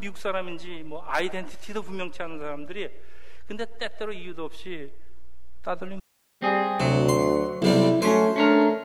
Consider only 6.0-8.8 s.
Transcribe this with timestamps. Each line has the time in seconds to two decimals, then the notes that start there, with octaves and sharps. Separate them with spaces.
6.42 G3 C4 G#4
6.80 D2 C3 F#3
7.09 C6
7.62 B1 C3 G3 E4
8.02 F#3 A3 C#4 C5
8.36 A3 C#4 D4 A#4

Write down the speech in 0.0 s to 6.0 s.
미국 사람인지 뭐 아이덴티티도 분명치 않은 사람들이 근데 때때로 이유도 없이 따돌림